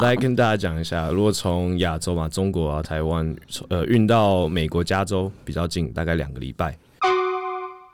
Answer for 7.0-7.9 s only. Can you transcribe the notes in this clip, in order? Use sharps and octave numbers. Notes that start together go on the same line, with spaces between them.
F#4 F#5 C6 D6 D#6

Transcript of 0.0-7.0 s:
来跟大家讲一下，如果从亚洲嘛，中国啊、台湾，呃，运到美国加州比较近，大概两个礼拜。